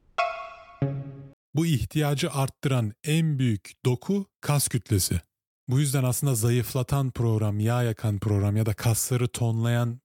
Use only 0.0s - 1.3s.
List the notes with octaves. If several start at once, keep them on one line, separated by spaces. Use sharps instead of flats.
E5 F5 C#6 E6 D#7
C#3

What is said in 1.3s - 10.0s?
Bu ihtiyacı arttıran en büyük doku kas kütlesi. Bu yüzden aslında zayıflatan program, yağ yakan program ya da kasları tonlayan